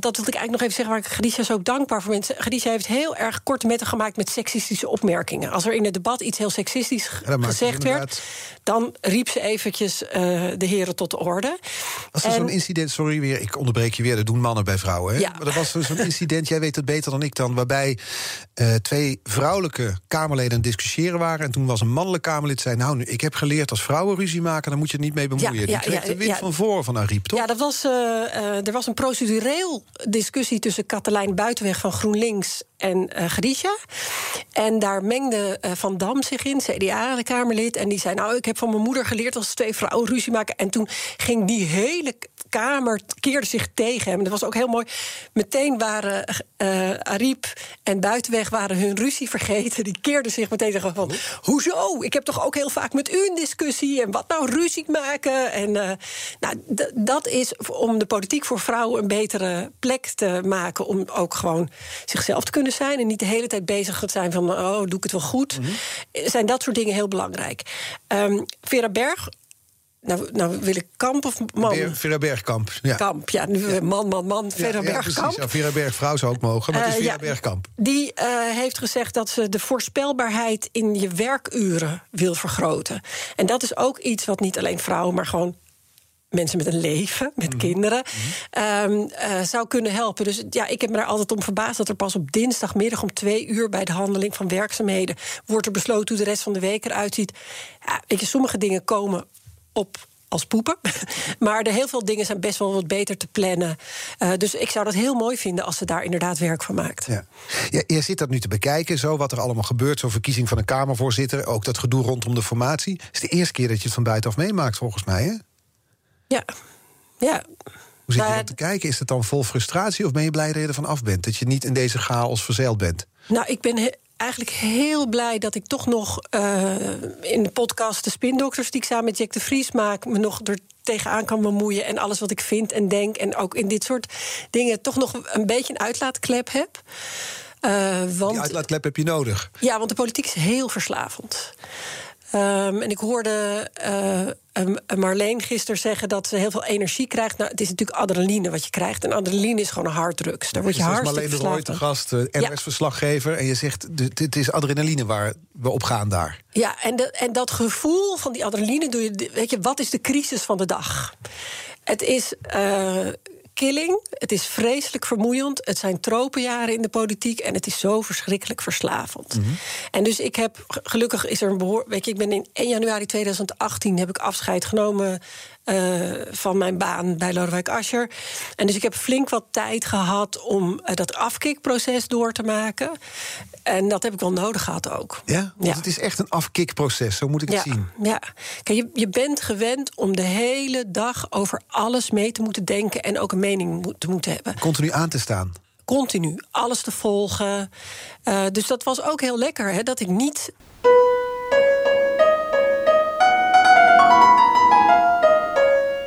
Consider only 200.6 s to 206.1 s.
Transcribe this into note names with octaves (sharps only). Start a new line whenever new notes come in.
B4
C#5
C#5
D#5
C#5
D#5
F#5
F#5
F#5
F5
F5
C#6
B5
B5
A#5
B5
G#5
F5
D#5
C#5